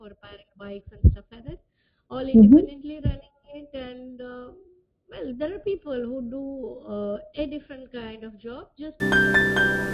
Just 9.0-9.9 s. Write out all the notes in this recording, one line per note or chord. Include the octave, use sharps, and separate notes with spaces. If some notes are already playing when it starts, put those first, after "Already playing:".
Already playing: C3 G3 D4 A6
G6
A6
G6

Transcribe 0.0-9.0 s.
for repairing bikes and stuff like that. All independently running it, and uh, well, there are people who do uh, a different kind of job just